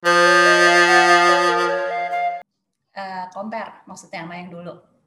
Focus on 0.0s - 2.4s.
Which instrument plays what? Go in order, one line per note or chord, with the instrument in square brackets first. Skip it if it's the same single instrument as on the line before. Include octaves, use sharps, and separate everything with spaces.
[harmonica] F3 [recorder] C5
[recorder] C#5
D#5
F5
F#5
F5
C#5
A#4
C#5
F5
F5